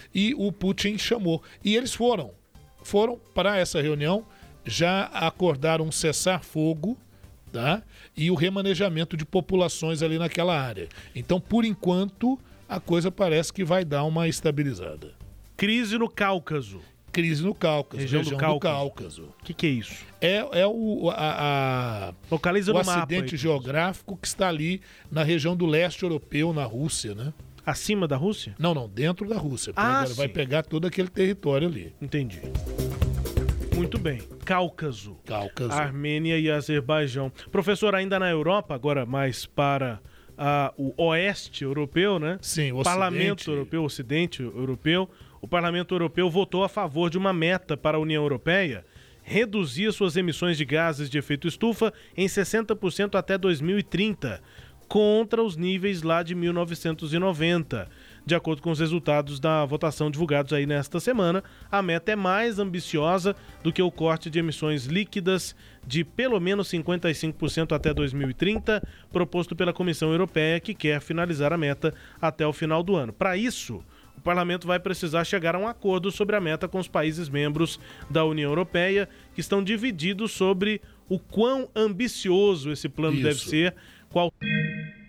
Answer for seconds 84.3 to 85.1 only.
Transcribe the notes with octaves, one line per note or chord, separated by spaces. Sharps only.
D#3 G#3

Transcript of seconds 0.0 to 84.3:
e o Putin chamou. E eles foram. Foram para essa reunião, já acordaram um cessar-fogo tá? e o remanejamento de populações ali naquela área. Então, por enquanto, a coisa parece que vai dar uma estabilizada. Crise no Cáucaso. Crise no Cáucaso, Região região, do do Cáucaso. Cáucaso. O que, que é isso? É, é o, a, a- Localiza o no acidente aí. geográfico que está ali na região do leste europeu, na Rússia, né? Acima da Rússia? Não, não, dentro da Rússia. Ah, vai pegar todo aquele território ali. Entendi. Muito bem. Cáucaso. Cáucaso. Armênia e Azerbaijão. Professor, ainda na Europa, agora mais para ah, o oeste europeu, né? Sim, o Parlamento Ocidente. Europeu, Ocidente Europeu. O Parlamento Europeu votou a favor de uma meta para a União Europeia reduzir suas emissões de gases de efeito estufa em 60% até 2030, contra os níveis lá de 1990. De acordo com os resultados da votação divulgados aí nesta semana, a meta é mais ambiciosa do que o corte de emissões líquidas de pelo menos 55% até 2030, proposto pela Comissão Europeia, que quer finalizar a meta até o final do ano. Para isso, o parlamento vai precisar chegar a um acordo sobre a meta com os países membros da União Europeia, que estão divididos sobre o quão ambicioso esse plano Isso. deve ser, qual